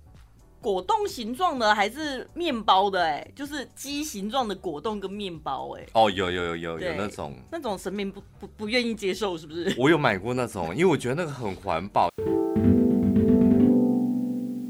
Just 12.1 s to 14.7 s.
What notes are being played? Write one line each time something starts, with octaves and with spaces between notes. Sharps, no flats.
A4
E4 G4
A3
G3 B3
A3
G3
G3
A3
G3 B3
G3 B3
A3 C4
B3 D4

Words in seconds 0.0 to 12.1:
果冻形状的，还是面包的？哎，就是鸡形状的果冻跟面包。哎，哦，有有有有有那种，那种神明不不不愿意接受，是不是？我有买过那种，因为我觉得那个很环保。